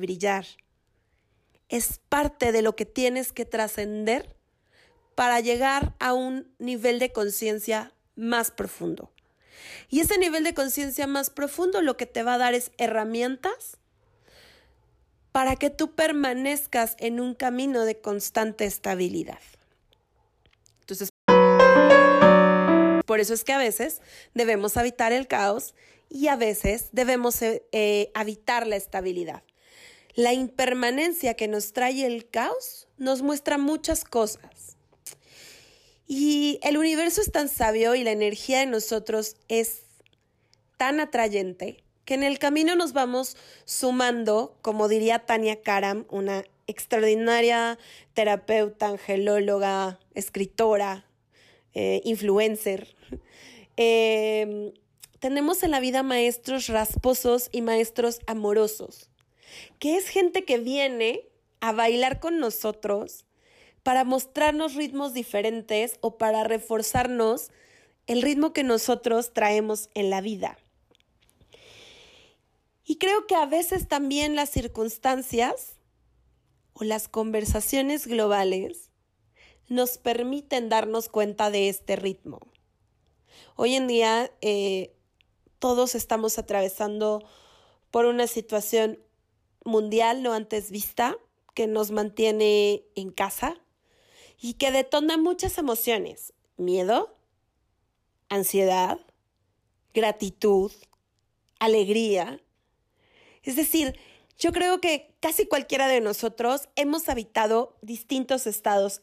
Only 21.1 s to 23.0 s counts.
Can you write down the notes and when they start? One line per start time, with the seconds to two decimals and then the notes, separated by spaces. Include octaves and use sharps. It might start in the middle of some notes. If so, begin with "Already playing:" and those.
21.28 F#3 B4
21.59 C5
21.75 D4
21.90 C#5
22.21 F#3 D5
22.68 E4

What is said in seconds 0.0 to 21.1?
brillar, es parte de lo que tienes que trascender para llegar a un nivel de conciencia más profundo. Y ese nivel de conciencia más profundo lo que te va a dar es herramientas para que tú permanezcas en un camino de constante estabilidad. Entonces,